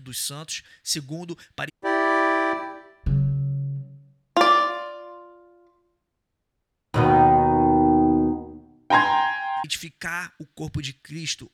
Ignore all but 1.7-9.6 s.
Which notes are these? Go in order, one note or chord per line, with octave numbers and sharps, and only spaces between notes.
E4 G4 D5
C#3 F#3
F4 D5
D#2 B2 D#3
G5 G#5 A#5 C6 G#6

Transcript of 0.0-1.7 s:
dos santos. Segundo, para